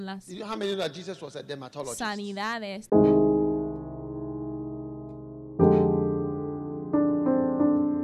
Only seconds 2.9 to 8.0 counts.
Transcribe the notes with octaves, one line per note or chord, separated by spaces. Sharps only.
C2 C3 D#3 G#3 G#4
F2 D3 G#3 G4
D4
C4
D4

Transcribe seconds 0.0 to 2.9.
las You know how many know that Jesus was a dermatologist? sanidades